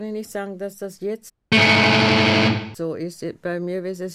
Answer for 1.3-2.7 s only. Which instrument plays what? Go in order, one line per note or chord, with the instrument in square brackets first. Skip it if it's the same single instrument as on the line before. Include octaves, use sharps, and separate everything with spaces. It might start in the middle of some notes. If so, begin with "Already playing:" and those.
[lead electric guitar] G#2 A3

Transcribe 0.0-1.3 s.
ich nicht sagen, dass das jetzt